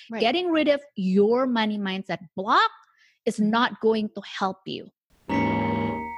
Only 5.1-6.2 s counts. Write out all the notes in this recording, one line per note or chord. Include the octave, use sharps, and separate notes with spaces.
D#2 G#2 E3 A#3 C#4 A#5 B6 C#7